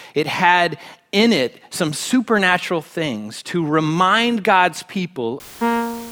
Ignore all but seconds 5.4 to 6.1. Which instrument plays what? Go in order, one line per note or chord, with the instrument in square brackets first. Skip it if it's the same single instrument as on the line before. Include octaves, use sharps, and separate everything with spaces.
[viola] A#3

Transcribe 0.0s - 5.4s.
It had in it some supernatural things to remind God's people